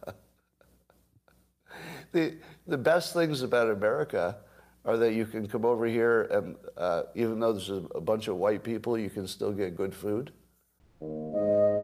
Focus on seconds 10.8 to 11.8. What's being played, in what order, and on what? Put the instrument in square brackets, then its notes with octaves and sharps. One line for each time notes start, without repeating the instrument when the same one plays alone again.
[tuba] D#2
[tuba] G#2 [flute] D#5